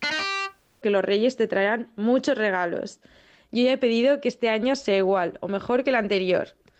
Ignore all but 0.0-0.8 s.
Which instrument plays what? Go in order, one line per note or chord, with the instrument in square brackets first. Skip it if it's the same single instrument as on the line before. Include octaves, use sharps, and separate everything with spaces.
[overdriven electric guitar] D4
D#4
G4